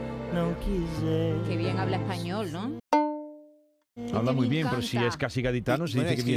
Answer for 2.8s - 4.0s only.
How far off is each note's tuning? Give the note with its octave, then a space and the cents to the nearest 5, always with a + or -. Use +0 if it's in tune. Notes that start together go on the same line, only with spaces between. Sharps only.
D4 +35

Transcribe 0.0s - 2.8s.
Não quiser. Qué bien habla español, ¿no?